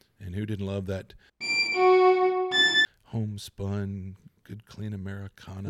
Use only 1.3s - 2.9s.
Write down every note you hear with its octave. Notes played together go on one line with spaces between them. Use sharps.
D7
F#4
A6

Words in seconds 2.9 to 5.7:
homespun, good, clean Americana?